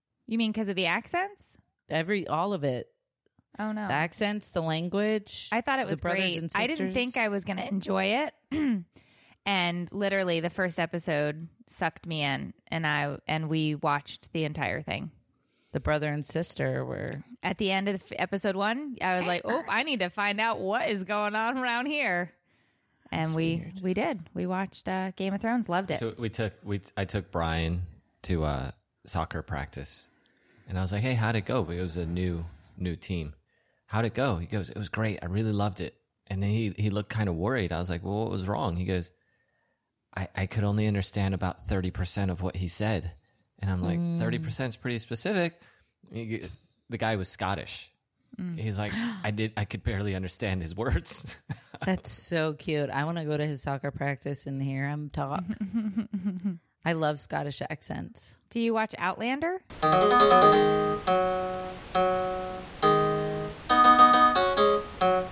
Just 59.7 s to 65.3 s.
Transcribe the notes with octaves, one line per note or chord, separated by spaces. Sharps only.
D#3
F#3
G#3
B3
G#3 C#4
F#3 B3
D#3 G#3
D#3 G#3
F#3
F#3
D#3 G#3
B3 D#4
B3 D#4
B3 D#4
B3 D#4
C#4 F#4
G#3 C#4
F#3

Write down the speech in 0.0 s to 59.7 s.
You mean because of the accents? Every all of it, Oh no, the accents, the language. I thought it the was brothers great. and I didn't think I was going to enjoy it. and literally the first episode sucked me in and I and we watched the entire thing. the brother and sister were. At the end of the f- episode 1, I was like, "Oh, I need to find out what is going on around here." and we we did. We watched uh, Game of Thrones. Loved it. So we took we I took Brian to uh, soccer practice, and I was like, "Hey, how'd it go?" But it was a new new team. How'd it go? He goes, "It was great. I really loved it." And then he he looked kind of worried. I was like, "Well, what was wrong?" He goes, "I I could only understand about thirty percent of what he said," and I'm like, hmm. 30 percent is pretty specific." He, the guy was Scottish. Mm. He's like, I did, I could barely understand his words. That's so cute. I want to go to his soccer practice and hear him talk. I love Scottish accents. Do you watch Outlander?